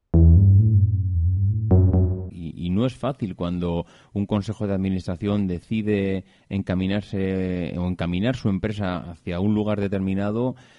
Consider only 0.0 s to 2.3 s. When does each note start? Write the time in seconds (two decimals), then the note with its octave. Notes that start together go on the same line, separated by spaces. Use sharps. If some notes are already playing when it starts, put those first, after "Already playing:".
0.14 E2
0.36 G2
0.59 A2
0.74 G2
0.81 F#2
1.14 E2
1.25 F#2
1.37 G2
1.49 A2
1.71 F#2
1.93 F#2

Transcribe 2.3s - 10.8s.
Y, no es fácil cuando un consejo de administración decide encaminarse o encaminar su empresa hacia un lugar determinado.